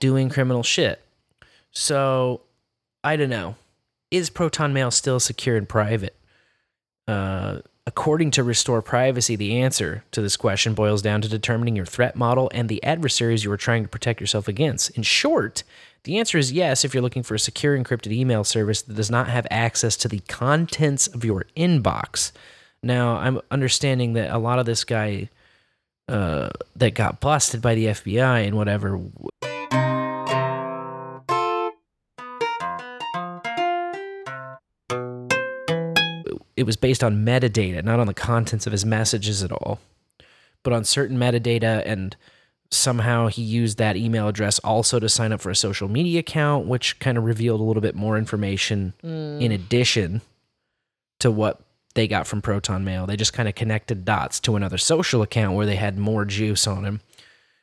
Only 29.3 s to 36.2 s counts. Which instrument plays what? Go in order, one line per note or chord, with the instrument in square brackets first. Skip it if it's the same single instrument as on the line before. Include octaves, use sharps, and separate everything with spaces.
[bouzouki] D4 B4
C3 D#4
C3 E3 A#5
F4 A4
[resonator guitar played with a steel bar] B3
A#4
F2
B3
A#5
F3
A#3
F4
G4
C3
[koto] B2
C5
E3
G#5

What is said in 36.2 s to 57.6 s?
it was based on metadata, not on the contents of his messages at all, but on certain metadata. And somehow he used that email address also to sign up for a social media account, which kind of revealed a little bit more information Mm. in addition to what they got from Proton Mail. They just kind of connected dots to another social account where they had more juice on him.